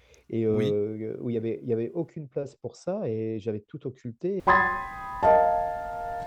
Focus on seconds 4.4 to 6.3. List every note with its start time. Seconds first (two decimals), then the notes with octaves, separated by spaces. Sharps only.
4.47 G5 B5 C6 D#6 G#6 A6
5.23 A#4 D#5 F5 A5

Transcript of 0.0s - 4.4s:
et Oui, où il y avait y avait aucune place pour ça et j'avais tout occulté.